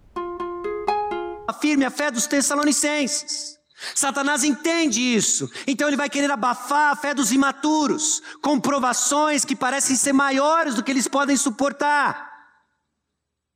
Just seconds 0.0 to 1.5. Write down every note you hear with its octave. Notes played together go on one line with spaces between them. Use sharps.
F4
F4
G#4
G#4 G#5
F4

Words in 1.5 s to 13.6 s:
afirme a fé dos Tessalonicenses. Satanás entende isso. Então ele vai querer abafar a fé dos imaturos, com provações que parecem ser maiores do que eles podem suportar.